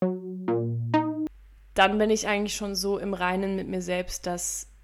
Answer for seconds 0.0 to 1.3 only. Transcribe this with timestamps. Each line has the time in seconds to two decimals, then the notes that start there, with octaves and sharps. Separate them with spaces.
0.02 F#3
0.48 A#2
0.94 D#4